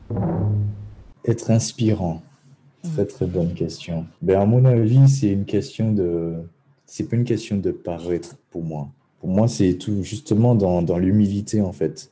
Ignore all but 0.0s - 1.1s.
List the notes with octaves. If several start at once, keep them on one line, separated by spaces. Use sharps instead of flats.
A2
F#3
E3
F3
G#2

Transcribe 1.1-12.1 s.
Être inspirant. Très très bonne question. Ben, à mon avis, c'est une question de, c'est pas une question de paraître pour moi. Pour moi, c'est tout justement dans, dans l'humilité en fait.